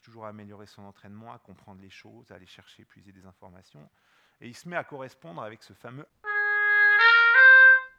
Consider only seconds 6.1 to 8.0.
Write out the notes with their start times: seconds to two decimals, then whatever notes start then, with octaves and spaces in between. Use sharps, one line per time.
6.26 G#4
6.99 A#4
7.35 C5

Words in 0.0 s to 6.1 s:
toujours à améliorer son entraînement, à comprendre les choses, à aller chercher, puiser des informations, et il se met à correspondre avec ce fameux